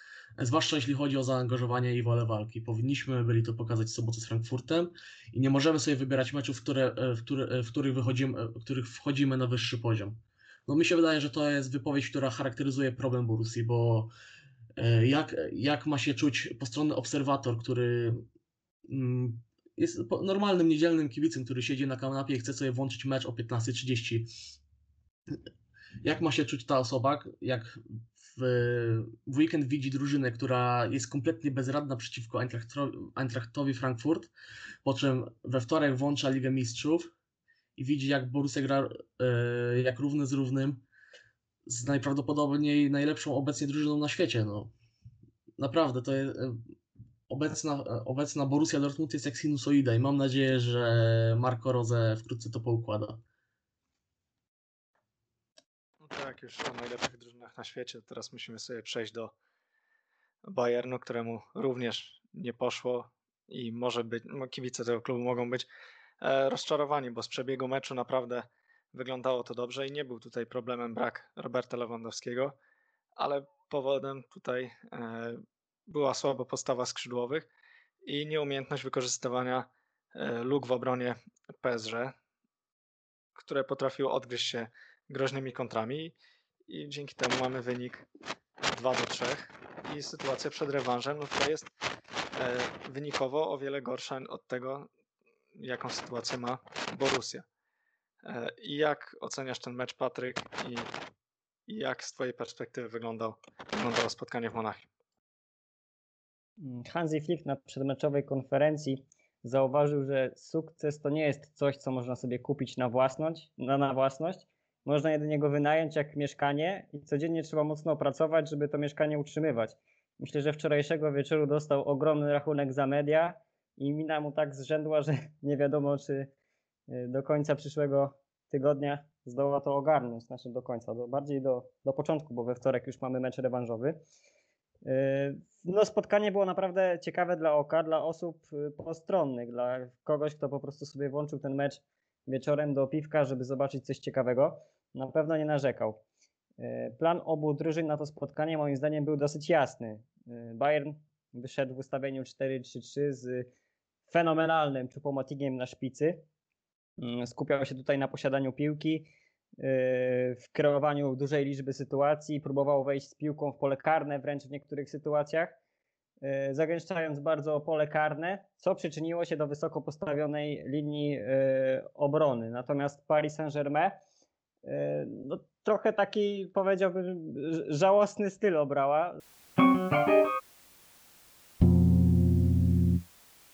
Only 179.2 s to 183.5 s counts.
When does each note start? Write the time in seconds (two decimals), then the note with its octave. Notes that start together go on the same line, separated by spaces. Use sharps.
179.58 F#3 C4 C#6
179.74 F#3
179.91 D3 D5 F5 F#5 C6
180.07 D4 D#4 G4 G#4 D#5
180.24 C5 C#6 D#6
181.61 F2 B2 F3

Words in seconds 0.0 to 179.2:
zwłaszcza jeśli chodzi o zaangażowanie i wolę walki. Powinniśmy byli to pokazać w sobotę z Frankfurtem i nie możemy sobie wybierać meczów, które, e, w, które, e, w, których wychodzimy, e, w których wchodzimy na wyższy poziom. No mi się wydaje, że to jest wypowiedź, która charakteryzuje problem Borussii, bo jak, jak ma się czuć postronny obserwator, który mm, jest normalnym niedzielnym kibicem, który siedzi na kanapie i chce sobie włączyć mecz o 15.30. Jak ma się czuć ta osoba, jak w, w weekend widzi drużynę, która jest kompletnie bezradna przeciwko Eintrachtowi Frankfurt, po czym we wtorek włącza Ligę Mistrzów i widzi jak Borussia gra e, jak równy z równym z najprawdopodobniej najlepszą obecnie drużyną na świecie. No. Naprawdę, to jest obecna, obecna Borussia Dortmund jest jak sinusoida i mam nadzieję, że Marco Rose wkrótce to poukłada tak, już o najlepszych drużynach na świecie. Teraz musimy sobie przejść do Bayernu, któremu również nie poszło i może być, no, kibice tego klubu mogą być e, rozczarowani, bo z przebiegu meczu naprawdę wyglądało to dobrze i nie był tutaj problemem brak Roberta Lewandowskiego, ale powodem tutaj e, była słaba postawa skrzydłowych i nieumiejętność wykorzystywania e, luk w obronie PSG, które potrafiły odgryźć się groźnymi kontrami i dzięki temu mamy wynik 2 do 3 i sytuacja przed rewanżem no to jest e, wynikowo o wiele gorsza od tego, jaką sytuację ma Borussia. E, jak oceniasz ten mecz, Patryk, i, jak z Twojej perspektywy wyglądał, wyglądało spotkanie w Monachium? Hansi Flick na przedmeczowej konferencji zauważył, że sukces to nie jest coś, co można sobie kupić na własność, na, na własność, można jedynie go wynająć jak mieszkanie i codziennie trzeba mocno pracować, żeby to mieszkanie utrzymywać. Myślę, że wczorajszego wieczoru dostał ogromny rachunek za media i mina mu tak zrzędła, że nie wiadomo, czy do końca przyszłego tygodnia zdoła to ogarnąć, znaczy do końca, do, bardziej do, do początku, bo we wtorek już mamy mecz rewanżowy. Y, no, spotkanie było naprawdę ciekawe dla oka, dla osób y, postronnych, dla kogoś, kto po prostu sobie włączył ten mecz wieczorem do piwka, żeby zobaczyć coś ciekawego. Na pewno nie narzekał. E, plan obu drużyn na to spotkanie moim zdaniem był dosyć jasny. E, Bayern wyszedł w ustawieniu 4-3-3 z fenomenalnym Chupomotingiem na szpicy. Mm, skupiał się tutaj na posiadaniu piłki, e, w kreowaniu dużej liczby sytuacji, próbował wejść z piłką w pole karne wręcz w niektórych sytuacjach. E, zagęszczając bardzo pole karne, co przyczyniło się do wysoko postawionej linii e, obrony. Natomiast Paris Saint-Germain no, trochę taki powiedziałbym żałosny styl obrała.